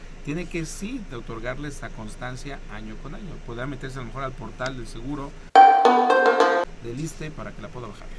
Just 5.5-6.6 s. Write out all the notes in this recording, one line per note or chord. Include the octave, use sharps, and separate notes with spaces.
G5
B3
C5
A#3
F3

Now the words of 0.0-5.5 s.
tiene que sí de otorgarle esta constancia año con año. Podrá meterse a lo mejor al portal del seguro,